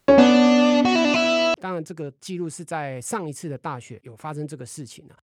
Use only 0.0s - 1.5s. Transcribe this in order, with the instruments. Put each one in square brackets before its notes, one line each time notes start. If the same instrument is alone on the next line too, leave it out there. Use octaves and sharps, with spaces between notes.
[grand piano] C#4
[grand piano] B3 [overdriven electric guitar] D4
[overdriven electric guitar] F#4
E4
D4
E4